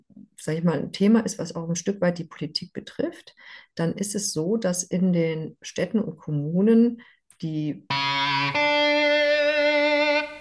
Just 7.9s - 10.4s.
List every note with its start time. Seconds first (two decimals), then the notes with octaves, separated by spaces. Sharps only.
7.91 C#3
8.55 D4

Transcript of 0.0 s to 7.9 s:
sage ich mal, ein Thema ist, was auch ein Stück weit die Politik betrifft, dann ist es so, dass in den Städten und Kommunen die